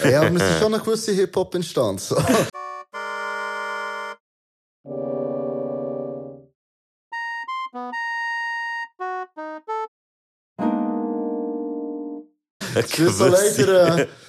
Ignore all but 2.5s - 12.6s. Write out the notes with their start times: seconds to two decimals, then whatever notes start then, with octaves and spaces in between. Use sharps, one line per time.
2.54 F#4 D5
2.94 G#3 A#4 D5 C6
4.87 D#2 C#3 B3 G4 C#5 D5
7.12 A#5
7.48 C6
7.74 B3
7.93 A#5
9.00 F#4
9.37 D#4
9.68 A4
10.58 G#3 A#3 B3 D4 D#4 A#4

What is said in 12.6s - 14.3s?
Gewisse. leider, äh,